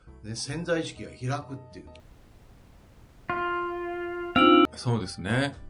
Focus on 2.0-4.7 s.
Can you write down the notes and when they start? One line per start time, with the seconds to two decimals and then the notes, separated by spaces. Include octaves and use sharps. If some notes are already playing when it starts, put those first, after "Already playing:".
3.30 F4
4.36 C4 D4 D#4 F4 F5 E6 D7 F#7